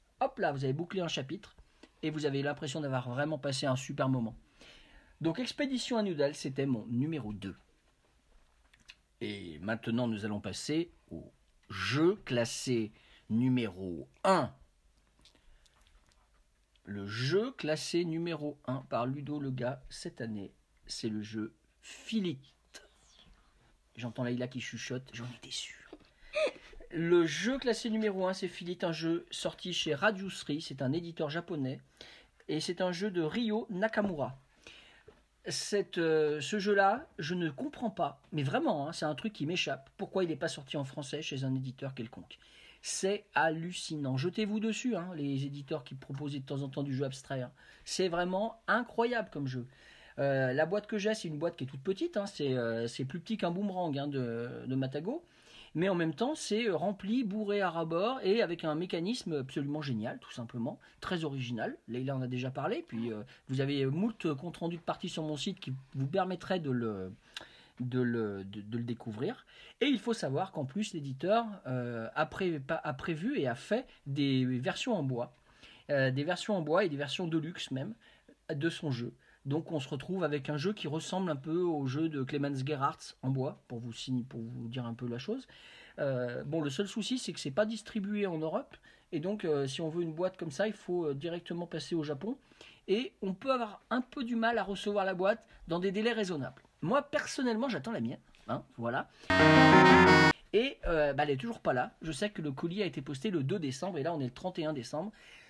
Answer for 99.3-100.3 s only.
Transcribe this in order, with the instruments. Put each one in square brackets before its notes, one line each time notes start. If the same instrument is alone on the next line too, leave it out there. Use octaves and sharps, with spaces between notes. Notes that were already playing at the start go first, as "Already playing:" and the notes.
Already playing: [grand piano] F#2 [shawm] D#4
[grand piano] D#3
C4
[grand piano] F#3 [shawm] F4
[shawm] D#4
[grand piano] F2
[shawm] F4
[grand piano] D#3 [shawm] F#4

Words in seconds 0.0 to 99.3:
hop là, vous avez bouclé un chapitre et vous avez l'impression d'avoir vraiment passé un super moment. Donc, Expédition à Noodle, c'était mon numéro 2. Et maintenant, nous allons passer au jeu classé numéro 1. Le jeu classé numéro 1 par Ludo Lega cette année, c'est le jeu Philippe. J'entends Laïla qui chuchote, j'en étais sûr. Le jeu classé numéro 1, c'est Philippe, un jeu sorti chez Radiusri, c'est un éditeur japonais, et c'est un jeu de Ryo Nakamura. Cette, euh, ce jeu-là, je ne comprends pas, mais vraiment, hein, c'est un truc qui m'échappe. Pourquoi il n'est pas sorti en français chez un éditeur quelconque? C'est hallucinant. Jetez-vous dessus, hein, les éditeurs qui proposent de temps en temps du jeu abstrait. hein. C'est vraiment incroyable comme jeu. Euh, la boîte que j'ai, c'est une boîte qui est toute petite, hein, c'est euh, c'est plus petit qu'un boomerang hein, de, Matago, mais en même temps, c'est rempli, bourré à rabord et avec un mécanisme absolument génial, tout simplement, très original. Leïla en a déjà parlé, puis euh, vous avez moult compte rendu de parties sur mon site qui vous permettraient de le, découvrir. Et il faut savoir qu'en plus, l'éditeur a, prévu et a fait des versions en bois, des versions en bois et des versions de luxe même de son jeu. Donc on se retrouve avec un jeu qui ressemble un peu au jeu de Clemens Gerhardt en bois, pour vous, pour vous dire un peu la chose. Euh, bon, le seul souci, c'est que c'est pas distribué en Europe, et donc euh, si on veut une boîte comme ça, il faut euh, directement passer au Japon, et on peut avoir un peu du mal à recevoir la boîte dans des délais raisonnables. Moi, personnellement, j'attends la mienne, hein, voilà,